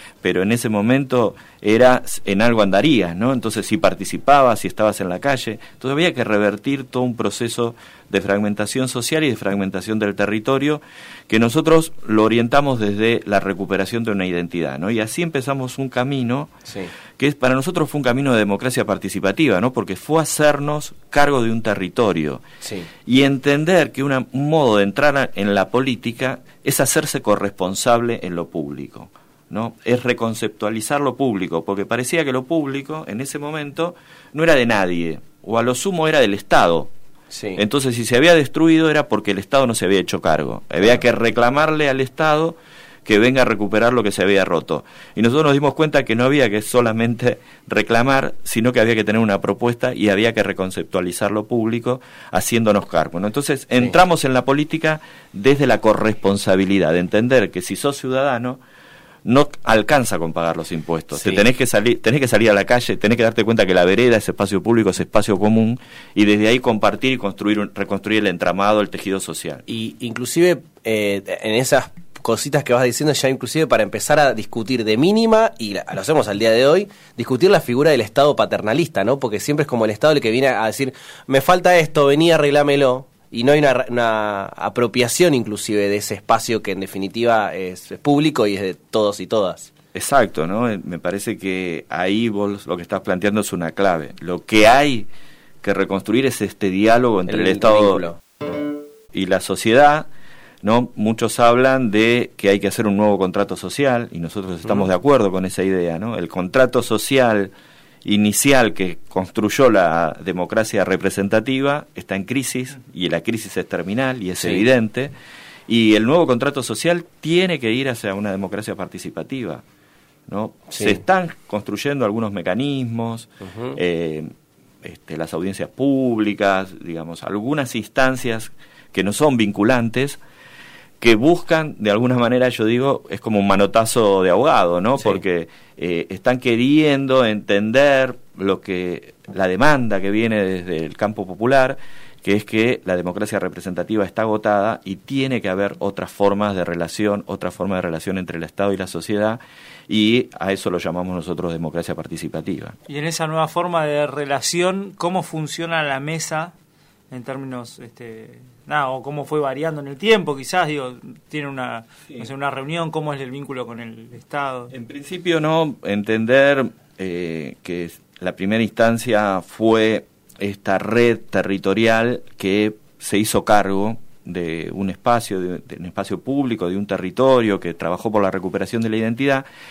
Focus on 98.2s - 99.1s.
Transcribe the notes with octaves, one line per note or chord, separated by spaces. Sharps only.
D3
F2
D3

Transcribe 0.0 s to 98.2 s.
pero en ese momento era en algo andarías, ¿no? Entonces si participabas, si estabas en la calle, entonces había que revertir todo un proceso de fragmentación social y de fragmentación del territorio que nosotros lo orientamos desde la recuperación de una identidad, ¿no? Y así empezamos un camino Sí. que es, para nosotros fue un camino de democracia participativa, ¿no? Porque fue hacernos cargo de un territorio Sí. y entender que una- un modo de entrar en la política es hacerse corresponsable en lo público, ¿no? Es reconceptualizar lo público, porque parecía que lo público en ese momento no era de nadie, o a lo sumo era del Estado. Sí. Entonces, si se había destruido era porque el Estado no se había hecho cargo. Había que reclamarle al Estado que venga a recuperar lo que se había roto. Y nosotros nos dimos cuenta que no había que solamente reclamar, sino que había que tener una propuesta y había que reconceptualizar lo público haciéndonos cargo. ¿no? Entonces, entramos en la política desde la corresponsabilidad, de entender que si sos ciudadano, no alcanza con pagar los impuestos. Sí. Te tenés que salir, tenés que salir a la calle, tenés que darte cuenta que la vereda, ese espacio público, es espacio común, y desde ahí compartir y construir un- reconstruir el entramado, el tejido social. Y inclusive eh, en esas cositas que vas diciendo ya inclusive para empezar a discutir de mínima y lo hacemos al día de hoy discutir la figura del Estado paternalista no porque siempre es como el Estado el que viene a decir me falta esto vení arreglámelo y no hay una, una apropiación inclusive de ese espacio que en definitiva es, es público y es de todos y todas Exacto, ¿no? Eh, Me parece que ahí vos lo que estás planteando es una clave. Lo que hay que reconstruir es este diálogo entre El el, Estado vínculo.